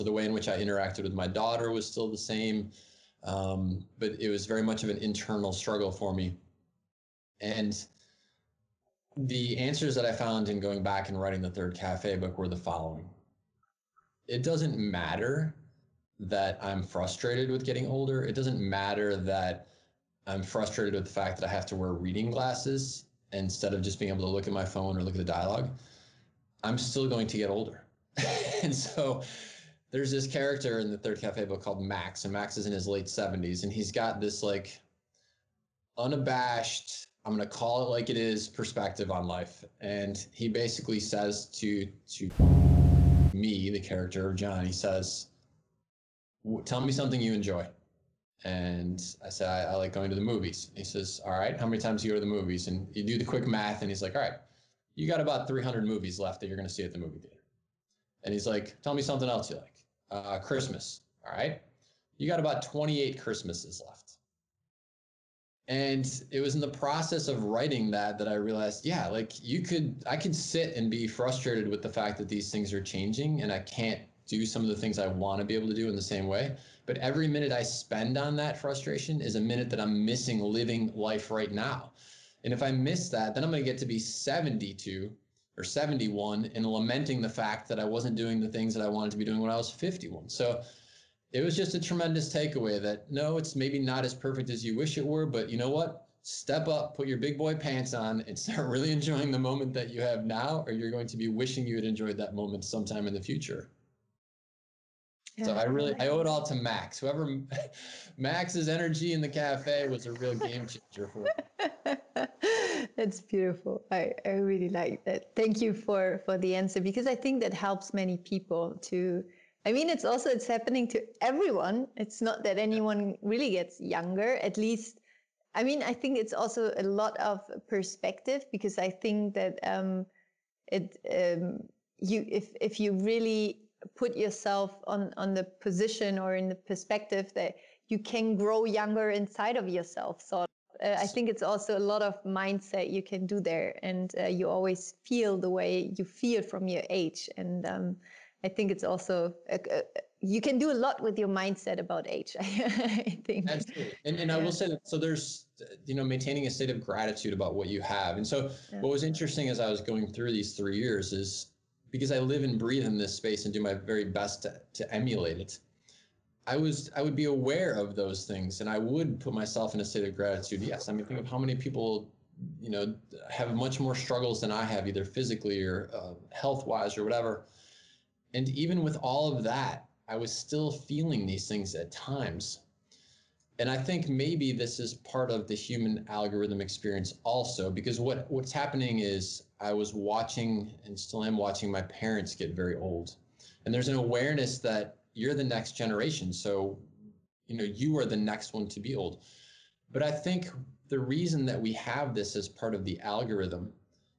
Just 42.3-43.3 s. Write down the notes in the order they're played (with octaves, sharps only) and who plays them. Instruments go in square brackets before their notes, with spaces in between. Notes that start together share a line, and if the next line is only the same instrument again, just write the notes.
[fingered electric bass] C2 F2 C#3